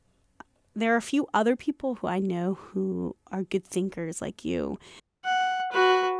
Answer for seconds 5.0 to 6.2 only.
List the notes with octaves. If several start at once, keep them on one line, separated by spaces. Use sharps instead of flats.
F#5
F#4 B4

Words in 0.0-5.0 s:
there are a few other people who I know who are good thinkers like you.